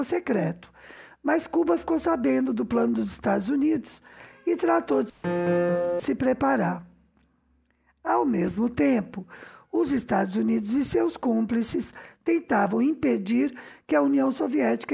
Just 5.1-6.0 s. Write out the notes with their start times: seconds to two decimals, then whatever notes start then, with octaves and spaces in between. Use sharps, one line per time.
5.24 F3
5.46 F3
5.69 F3